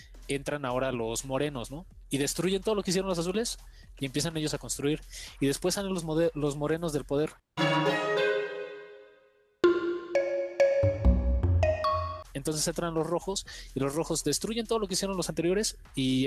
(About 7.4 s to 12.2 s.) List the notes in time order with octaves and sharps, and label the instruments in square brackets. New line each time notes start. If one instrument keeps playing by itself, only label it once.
[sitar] D3 D#3 C#5
G#4 B4 D#5
B4 C5
[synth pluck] F4
C#5
C#5
G2
B1
F2
D#5
C#6